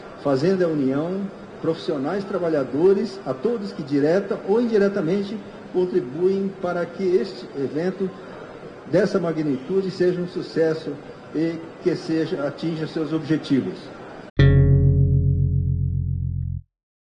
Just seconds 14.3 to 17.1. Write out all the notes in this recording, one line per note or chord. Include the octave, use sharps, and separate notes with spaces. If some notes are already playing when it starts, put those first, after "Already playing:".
F1 C#3